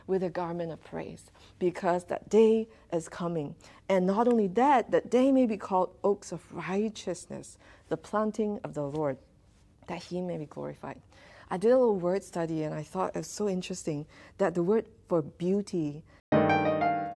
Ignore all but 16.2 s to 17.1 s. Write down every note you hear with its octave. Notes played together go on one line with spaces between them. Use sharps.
G2 D#3 A3 D#5
G5
D#5
F5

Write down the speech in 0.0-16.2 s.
with a garment of praise, because that day is coming. And not only that, that day may be called oaks of righteousness, the planting of the Lord, that he may be glorified. I did a little word study and I thought it was so interesting that the word for beauty